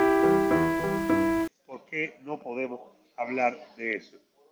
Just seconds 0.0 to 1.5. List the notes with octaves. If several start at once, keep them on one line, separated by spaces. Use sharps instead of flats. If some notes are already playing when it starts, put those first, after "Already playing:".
Already playing: E4 G4
E3 G3
E2 E4
E3 G3
G2 E4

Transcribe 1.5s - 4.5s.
¿Por qué no podemos hablar de eso?